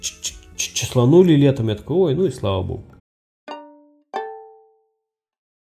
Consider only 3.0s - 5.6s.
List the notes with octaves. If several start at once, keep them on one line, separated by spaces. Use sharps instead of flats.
D4 A#5
A4 G5